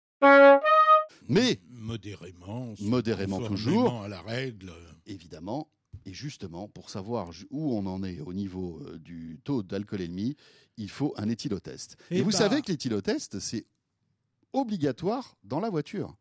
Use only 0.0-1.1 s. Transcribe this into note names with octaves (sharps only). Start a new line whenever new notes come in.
C#4
D#5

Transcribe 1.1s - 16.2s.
Mais, modérément, Modérément toujours. à la règle. évidemment, et justement, pour savoir où on en est au niveau euh, du taux d'alcoolémie, il faut un éthylotest. Et, Eh vous ben- savez que l'éthylotest, c'est obligatoire dans la voiture.